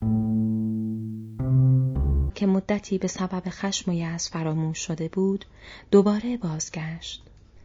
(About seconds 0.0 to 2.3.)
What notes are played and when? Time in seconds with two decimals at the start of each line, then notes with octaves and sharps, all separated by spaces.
0.02 A2
1.39 C3
1.95 C#2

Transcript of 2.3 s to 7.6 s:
که مدتی به سبب خشم و یأس فراموش شده بود دوباره بازگشت